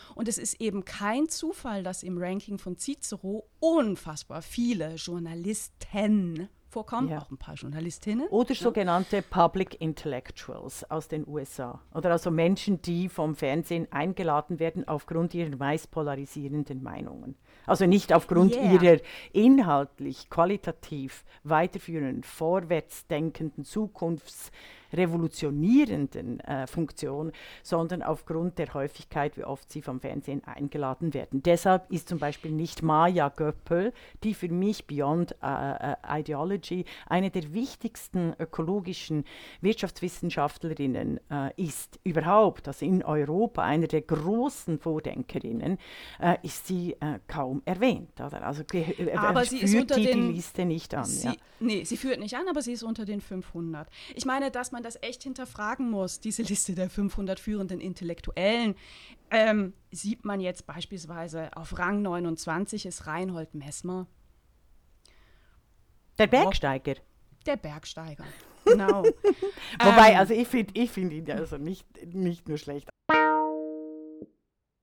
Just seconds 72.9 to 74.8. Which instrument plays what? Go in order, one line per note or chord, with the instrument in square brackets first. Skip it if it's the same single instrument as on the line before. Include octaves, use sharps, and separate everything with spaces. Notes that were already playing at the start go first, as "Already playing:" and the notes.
[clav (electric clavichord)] D#4 A#4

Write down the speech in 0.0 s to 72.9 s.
Und es ist eben kein Zufall, dass im Ranking von Cicero unfassbar viele Journalisten vorkommen, ja. auch ein paar Journalistinnen. Oder sogenannte Public Intellectuals aus den USA. Oder also Menschen, die vom Fernsehen eingeladen werden aufgrund ihrer meist polarisierenden Meinungen. Also nicht aufgrund yeah. ihrer inhaltlich, qualitativ weiterführenden, vorwärtsdenkenden Zukunfts- revolutionierenden äh, Funktion, sondern aufgrund der Häufigkeit, wie oft sie vom Fernsehen eingeladen werden. Deshalb ist zum Beispiel nicht Maya Göppel, die für mich Beyond äh, äh, Ideology eine der wichtigsten ökologischen Wirtschaftswissenschaftlerinnen äh, ist, überhaupt, also in Europa, eine der großen Vordenkerinnen, äh, ist sie äh, kaum erwähnt. Oder? Also aber sie ist unter die, den, die Liste nicht an. Sie, ja. Nee, sie führt nicht an, aber sie ist unter den 500. Ich meine, dass man man das echt hinterfragen muss, diese Liste der 500 führenden Intellektuellen. Ähm, sieht man jetzt beispielsweise auf Rang 29 ist Reinhold Messmer. Der Bergsteiger. Der Bergsteiger. Genau. Wobei, ähm, also ich finde ich find ihn also nicht, nicht nur schlecht.